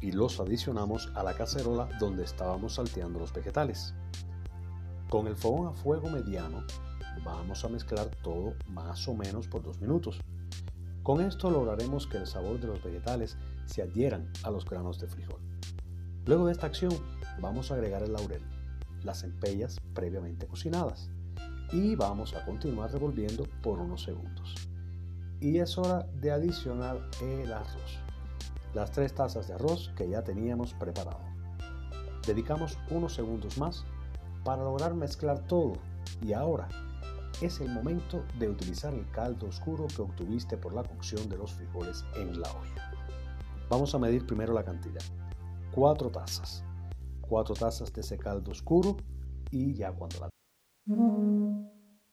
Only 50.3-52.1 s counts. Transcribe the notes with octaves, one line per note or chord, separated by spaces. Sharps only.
G#3
A#3
G#3